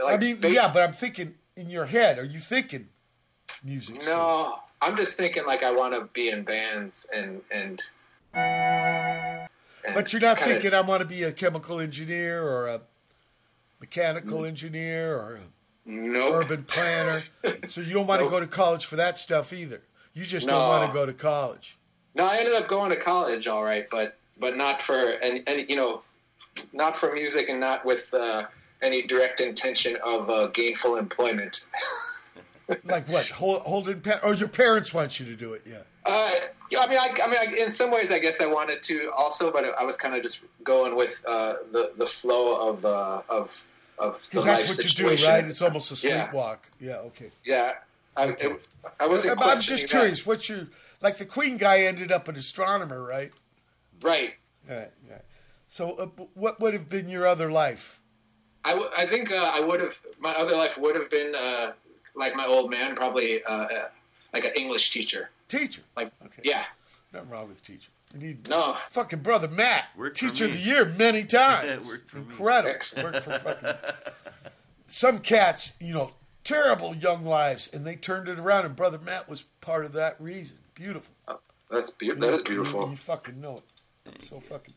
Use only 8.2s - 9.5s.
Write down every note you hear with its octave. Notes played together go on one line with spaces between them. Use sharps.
E3 F#5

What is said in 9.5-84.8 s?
and But you're not thinking I want to be a chemical engineer or a mechanical engineer or a Nope. urban planner. so you don't want to go to college for that stuff either. You just No. don't want to go to college. No, I ended up going to college, all right, but but not for and and you know, not for music and not with uh, any direct intention of uh, gainful employment. Like what? Hold, holding pa- or your parents want you to do it? Yeah. Uh, yeah, I mean, I, I mean, I, in some ways, I guess I wanted to also, but I was kind of just going with uh, the the flow of uh, of of the Because life that's what you do, right? It's almost a Yeah. sleepwalk. Yeah. Okay. Yeah, I, Okay. it, I wasn't. I'm just that. curious. What's your like? The Queen guy ended up an astronomer, right? Right. Right. Right. So, uh, what would have been your other life? I, w- I think uh, I would have. My other life would have been uh, like my old man, probably uh, uh, like an English teacher. Teacher. Like, Okay. yeah, Nothing wrong with teacher. You need no, fucking brother Matt, Worked for teacher of the year many times. Yeah, worked for. Incredible. Excellent. Worked for fucking some cats, you know, terrible young lives, and they turned it around. And brother Matt was part of that reason. Beautiful. that's be- that is beautiful. you fucking know it. I'm so fucking